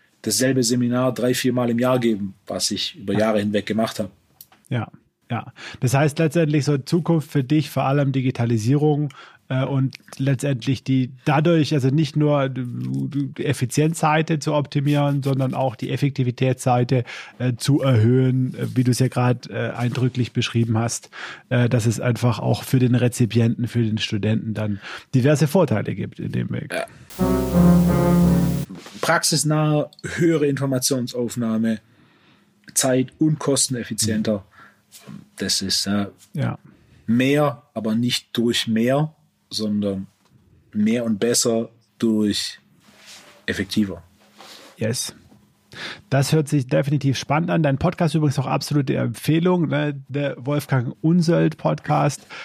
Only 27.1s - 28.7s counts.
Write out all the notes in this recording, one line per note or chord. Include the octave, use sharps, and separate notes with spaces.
C2 C3 F#3
D#2 C#3 F3
D2 C#3 F3
D#2 C#3